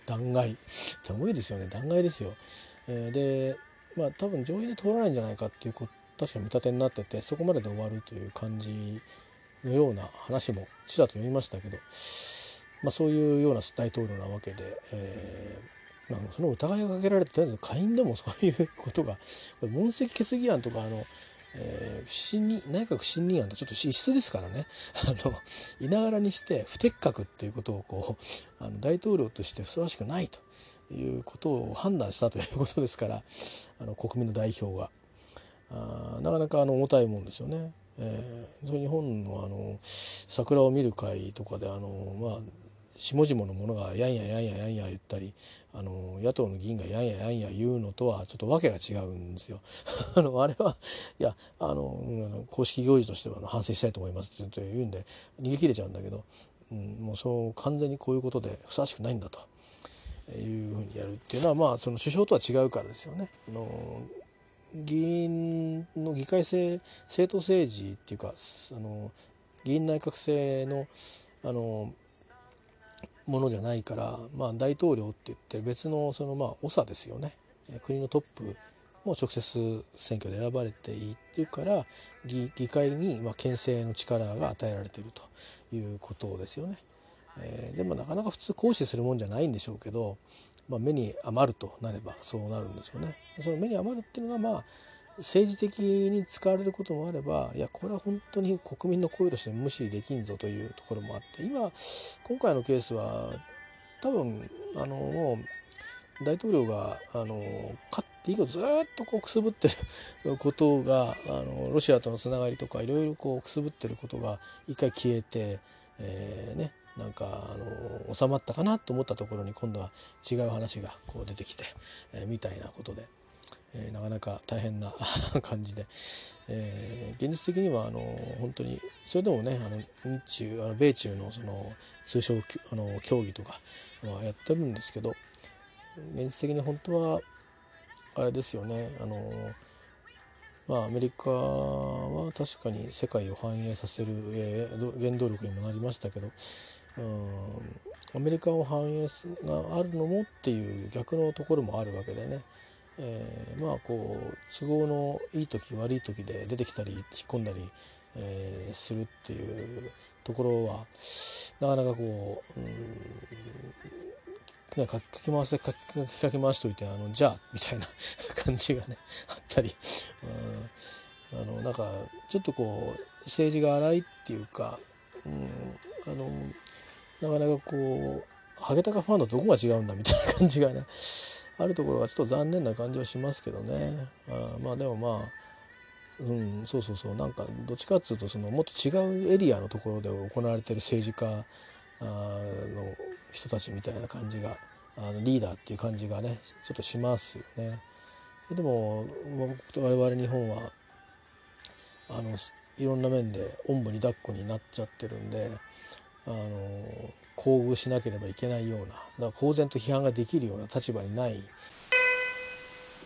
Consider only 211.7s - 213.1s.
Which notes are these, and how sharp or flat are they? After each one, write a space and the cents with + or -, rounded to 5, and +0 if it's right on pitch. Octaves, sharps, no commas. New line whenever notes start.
B4 +30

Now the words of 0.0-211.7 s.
弾劾。すごいですよね。弾劾ですよ、えー、でまあ多分上院で通らないんじゃないかっていうこと確か見立てになっててそこまでで終わるという感じのような話もちらっと読みましたけど、まあ、そういうような大統領なわけで、えーまあ、その疑いがかけられてとりあえず下院でも そういうことが問責決議案とかあの、えー、不信任内閣不信任案とちょっと異質ですからねあのいながらにして不適格っていうことをこうあの大統領としてふさわしくないということを判断したということですからあの国民の代表が。あなかなかあの重たいもんですよね。えー、そ日本のあの桜を見る会とかであのまあ下々の者がやんややんややんや言ったりあの野党の議員がやんややんや言うのとはちょっと訳が違うんですよ。あのあれはいやあの公式行事としては反省したいと思いますって言うんで逃げ切れちゃうんだけど、うん、もうそう完全にこういうことでふさわしくないんだと。いうふうにやるっていうのはまあその首相とは違うからですよね。あの議員の議会制政党政治っていうかあの議員内閣制のあのものじゃないから、まあ、大統領って言って別のそのまあ長ですよね国のトップも直接選挙で選ばれているから議会にまあ牽制の力が与えられているということですよね。えー、でもなかなか普通行使するもんじゃないんでしょうけど、まあ、目に余るとなればそうなるんですよね。その目に余るっていうのがまあ政治的に使われることもあればいやこれは本当に国民の声として無視できんぞというところもあって今今回のケースは多分あのもう大統領があの勝って以降ずっとこうくすぶってることがあのロシアとのつながりとかいろいろこうくすぶってることが一回消えて、えー、ねなんかあの収まったかなと思ったところに今度は違う話がこう出てきて、えー、みたいなことで。えー、なかなか大変な感じで、えー、現実的にはあの本当にそれでもねあの日中あの米中のその通商あの協議とかはやってるんですけど現実的に本当はあれですよねあのまあアメリカは確かに世界を繁栄させる、えー、原動力にもなりましたけどアメリカを繁栄があるのもっていう逆のところもあるわけでね。えー、まあこう都合のいい時悪い時で出てきたり引っ込んだり、えー、するっていうところはなかなかこう、うんね、書き回せ書き書き回しといてあのじゃあみたいな感じがね あったり、うん、あのなんかちょっとこう政治が荒いっていうか、うん、あのなかなかこうハゲタカファンのどこが違うんだみたいな感じがねあるところがちょっと残念な感じはしますけどねあまあでもまあうんそうそうそうなんかどっちかっていうとそのもっと違うエリアのところで行われてる政治家の人たちみたいな感じがあのリーダーっていう感じがねちょっとしますよね。でも我々日本はあのいろんな面でおんぶに抱っこになっちゃってるんであの厚遇しなければいけないようなだから公然と批判ができるような立場にない